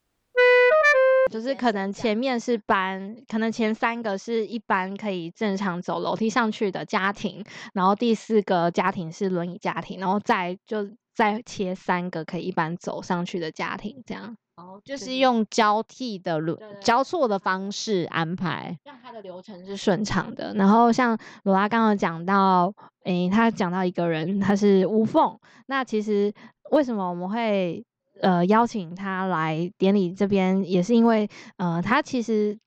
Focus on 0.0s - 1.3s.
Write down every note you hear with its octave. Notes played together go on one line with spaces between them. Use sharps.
B4
D#5
D5
C5